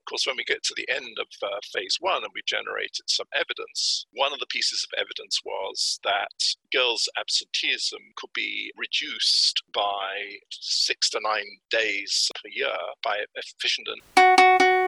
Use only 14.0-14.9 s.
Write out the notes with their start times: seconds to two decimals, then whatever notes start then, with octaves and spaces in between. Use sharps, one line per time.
14.17 F#4
14.38 F#4
14.60 F#4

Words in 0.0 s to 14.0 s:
Of course, when we get to the end of uh, phase one and we generated some evidence, one of the pieces of evidence was that girls' absenteeism could be reduced by six to nine days per year by efficient and